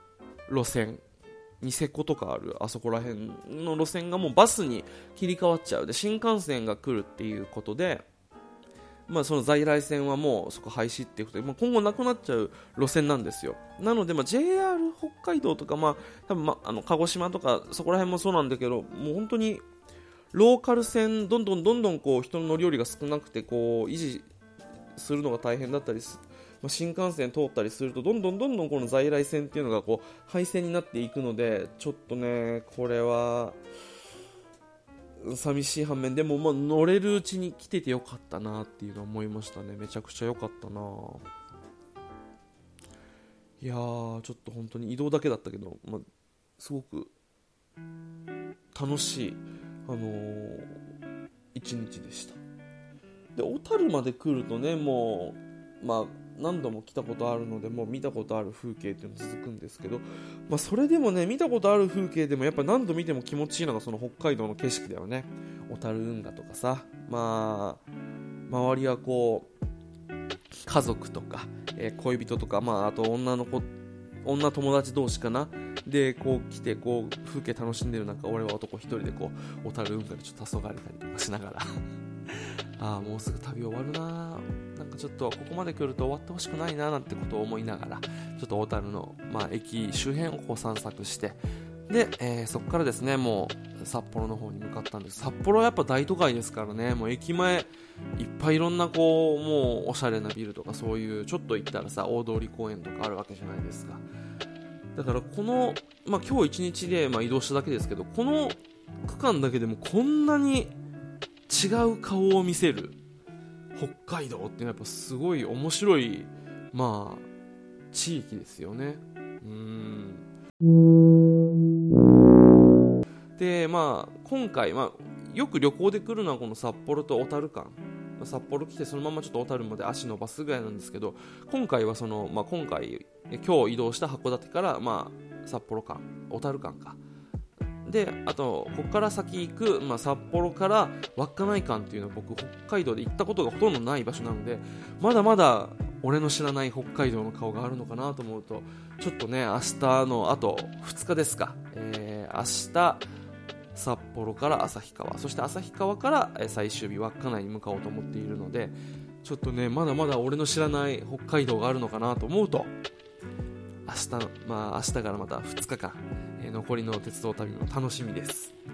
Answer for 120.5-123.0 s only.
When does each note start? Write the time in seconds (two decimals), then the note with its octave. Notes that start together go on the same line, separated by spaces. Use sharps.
120.62 E3
121.92 B1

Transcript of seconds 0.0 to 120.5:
路線ニセコとかあるあそこら辺の路線がもうバスに切り替わっちゃう。で新幹線が来るっていうことで、まあ、その在来線はもうそこ廃止っていうことで、まあ、今後なくなっちゃう路線なんですよ。なので、まあ、JR 北海道とか、まあ多分まあ、の鹿児島とかそこら辺もそうなんだけどもう本当に ローカル線どんどんどんどんこう人の乗り降りが少なくてこう維持するのが大変だったりまあ、新幹線通ったりするとどんどんどんどんこの在来線っていうのがこう廃線になっていくのでちょっとねこれは寂しい反面でも、まあ、乗れるうちに来ててよかったなっていうのは思いましたね。めちゃくちゃ良かったな。いやーちょっと本当に移動だけだったけど、まあ、すごく楽しい、あのー、一日でした。で小樽まで来るとねもうまあ何度も来たことあるのでもう見たことある風景っていうの続くんですけど、まあ、それでもね見たことある風景でもやっぱ何度見ても気持ちいいのがその北海道の景色だよね。小樽運河とかさまあ周りはこう家族とか、えー、恋人とか、まあ、あと女の子女友達同士かな。でこう来てこう風景楽しんでる中俺は男一人でこう小樽運河でちょっと黄昏れたりとかしながら。ああもうすぐ旅終わるななんかちょっとここまで来ると終わってほしくないななんてことを思いながらちょっと小樽の、まあ、駅周辺をこう散策してで、えー、そこからですねもう札幌の方に向かったんです。札幌はやっぱ大都会ですからねもう駅前いっぱいいろんなこうもうおしゃれなビルとかそういうちょっと行ったらさ大通公園とかあるわけじゃないですか。だからこの、まあ、今日一日で、まあ、移動しただけですけどこの区間だけでもこんなに違う顔を見せる北海道っていうのはやっぱすごい面白い、まあ、地域ですよね。うん